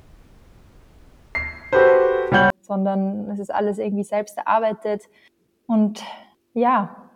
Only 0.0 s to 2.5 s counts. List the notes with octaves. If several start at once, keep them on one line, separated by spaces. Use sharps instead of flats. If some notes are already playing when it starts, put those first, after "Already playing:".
C7
F#4 G4 A4 B4 C5
G3 C#5 F#5 G6 F#7